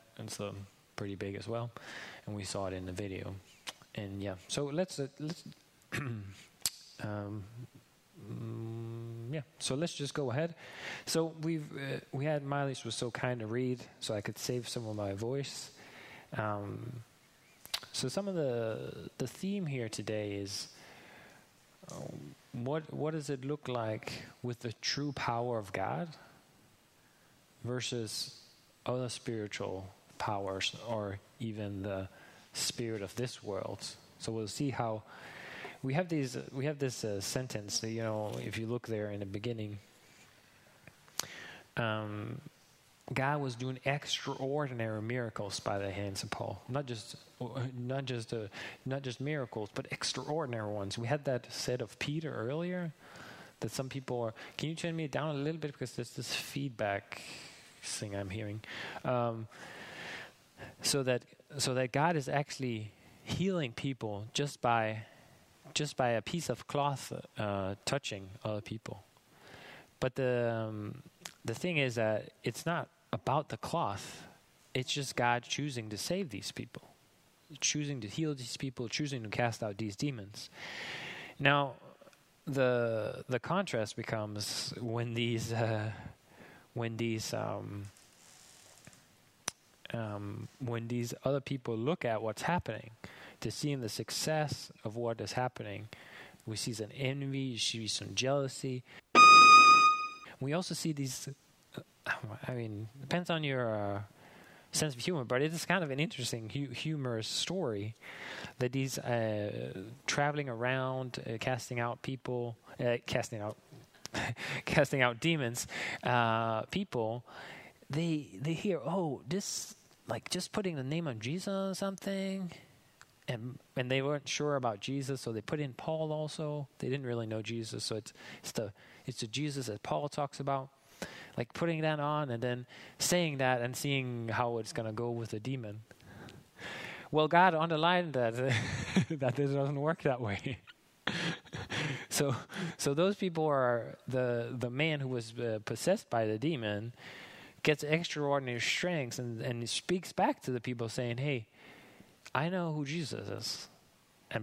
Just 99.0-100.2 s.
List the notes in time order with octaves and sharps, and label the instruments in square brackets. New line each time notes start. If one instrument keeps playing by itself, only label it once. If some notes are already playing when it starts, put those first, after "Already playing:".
[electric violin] D#6